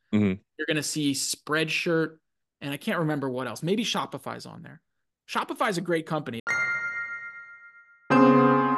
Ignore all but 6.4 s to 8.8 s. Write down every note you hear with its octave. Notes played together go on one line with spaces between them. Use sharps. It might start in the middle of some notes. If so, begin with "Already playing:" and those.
F6 A#6 C7
C#3 B3 C4 C6 G6 E7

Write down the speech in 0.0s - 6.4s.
Mm-hmm. You're going to see Spreadshirt, and I can't remember what else. Maybe Shopify's on there. Shopify's a great company.